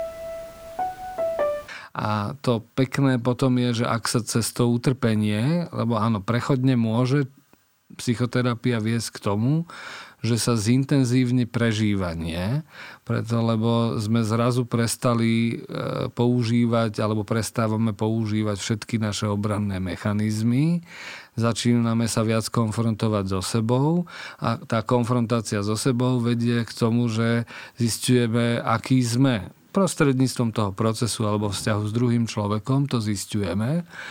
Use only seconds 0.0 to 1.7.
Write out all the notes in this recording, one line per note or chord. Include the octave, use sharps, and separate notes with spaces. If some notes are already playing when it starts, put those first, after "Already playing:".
Already playing: E5
F#5
E5
D5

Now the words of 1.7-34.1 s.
A to pekné potom je, že ak sa cez to utrpenie, lebo áno, prechodne môže psychoterapia viesť k tomu, že sa zintenzívni prežívanie, preto lebo sme zrazu prestali e, používať alebo prestávame používať všetky naše obranné mechanizmy, začíname sa viac konfrontovať so sebou a tá konfrontácia so sebou vedie k tomu, že zistujeme, aký sme prostredníctvom toho procesu alebo vzťahu s druhým človekom to zistujeme